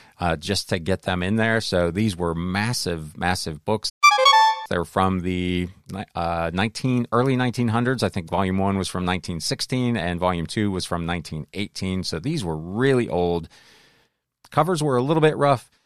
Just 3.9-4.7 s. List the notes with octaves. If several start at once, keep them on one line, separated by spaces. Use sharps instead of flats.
D6
G#5
C5
C#6
A5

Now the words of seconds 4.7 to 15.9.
They're from the uh, 19 early 1900s. I think volume one was from 1916 and volume two was from 1918. So these were really old Covers were a little bit rough.